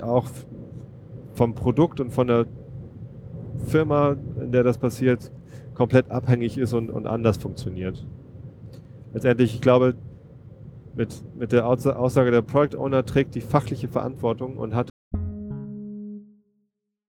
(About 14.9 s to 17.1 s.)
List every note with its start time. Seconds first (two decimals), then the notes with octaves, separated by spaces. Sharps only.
15.13 F2 G#3
15.50 C#3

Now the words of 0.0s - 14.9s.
auch vom Produkt und von der Firma, in der das passiert, komplett abhängig ist und, und anders funktioniert. Letztendlich, ich glaube, mit, mit der Aussage der Product Owner trägt die fachliche Verantwortung und hat